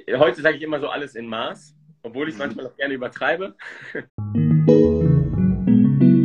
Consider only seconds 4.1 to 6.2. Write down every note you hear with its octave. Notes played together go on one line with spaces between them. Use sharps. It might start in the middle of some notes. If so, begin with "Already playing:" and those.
G#2
D#3 A#3
D#3
A#3 D#4 G#4 B4
E2
C#3 E3
G#1
G#2 F#3
A#1
A#2 G#3 B3
C#3
F#3 B3 E4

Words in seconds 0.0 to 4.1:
heute sage ich immer so alles in Maß, obwohl ich es Mhm. manchmal auch gerne übertreibe.